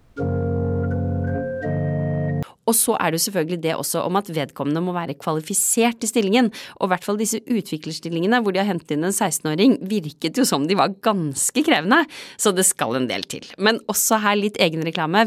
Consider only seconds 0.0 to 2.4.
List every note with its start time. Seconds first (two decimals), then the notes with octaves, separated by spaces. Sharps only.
0.18 F#2 C#3 F3 A#3 A#4
0.91 B4
1.27 C5
1.63 G2 D3 F3 A#3 D#5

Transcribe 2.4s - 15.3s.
Og så er det jo selvfølgelig det også om at vedkommende må være kvalifisert til stillingen. Og i hvert fall disse utviklerstillingene hvor de har hentet inn en 16-åring, virket jo som de var ganske krevende. Så det skal en del til. Men også her litt egenreklame.